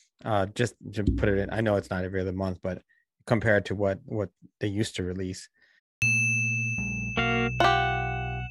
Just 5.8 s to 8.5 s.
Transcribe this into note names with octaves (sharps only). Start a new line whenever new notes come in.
A#2 A3 E7
A#1 G3 A3
B1 A#3 F#4 F5
F4 G4 F#5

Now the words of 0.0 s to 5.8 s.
Uh, just to put it in, I know it's not every other month, but compared to what what they used to release,